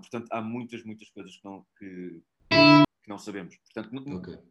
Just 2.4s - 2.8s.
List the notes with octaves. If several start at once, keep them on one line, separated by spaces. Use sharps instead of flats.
D3 E4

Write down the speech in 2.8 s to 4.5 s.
que não sabemos. Portanto, okay.